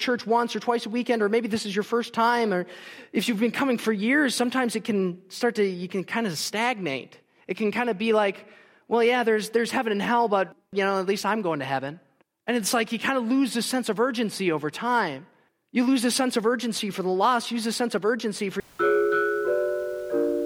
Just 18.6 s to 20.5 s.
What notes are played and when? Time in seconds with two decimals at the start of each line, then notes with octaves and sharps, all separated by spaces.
18.79 F4 G#4 C#5 E6 F#6
19.12 E6 F#6
19.45 F#4 B4 D5
20.10 D4 F4 A#4 D5